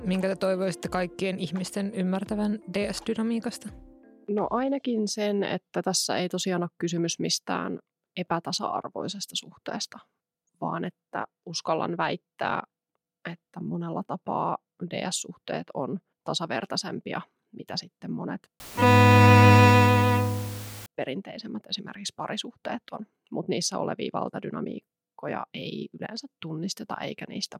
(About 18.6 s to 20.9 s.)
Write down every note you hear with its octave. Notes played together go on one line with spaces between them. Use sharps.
G#2 B3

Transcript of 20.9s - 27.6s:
perinteisemmät esimerkiksi parisuhteet on. Mutta niissä olevia valtadynamiikkoja ei yleensä tunnisteta eikä niistä